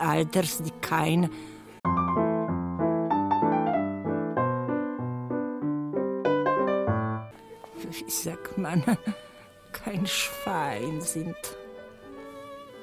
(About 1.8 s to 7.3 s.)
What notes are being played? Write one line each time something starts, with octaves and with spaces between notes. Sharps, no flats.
F2 C6
D6
C6
E3 A3 E4
F2
E3 A3 E4
G2 A5
A5
E3 A3 D4
G5
F5
G2 E5
E3 A3 D4
B2 C5
B3 D4
B2
B3 D4
D3
G3 C4
D3 B4
C5
G3 C4
D5
A2